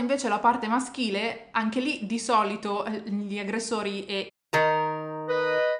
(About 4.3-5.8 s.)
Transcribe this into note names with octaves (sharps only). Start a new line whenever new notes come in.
D#3 A#4 A#5
B4 D#5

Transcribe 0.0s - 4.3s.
invece la parte maschile, anche lì di solito eh, gli aggressori e